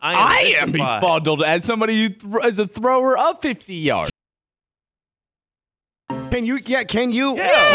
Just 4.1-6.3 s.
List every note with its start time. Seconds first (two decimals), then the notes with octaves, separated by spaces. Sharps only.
6.10 D2 C3 A3 A#5